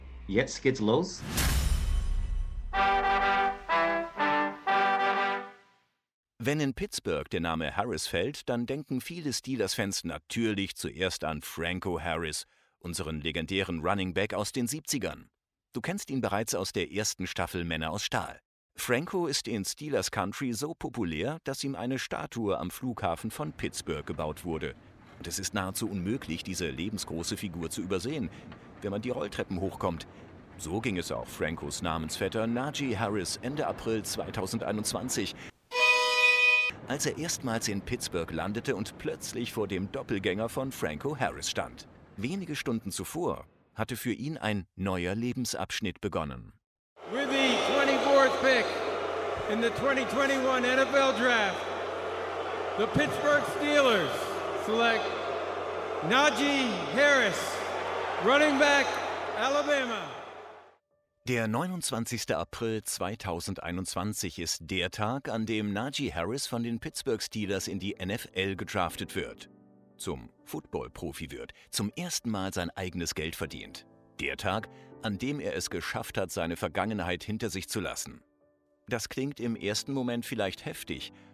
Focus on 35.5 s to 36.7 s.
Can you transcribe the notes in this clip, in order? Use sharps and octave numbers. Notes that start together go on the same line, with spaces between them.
B4 D#5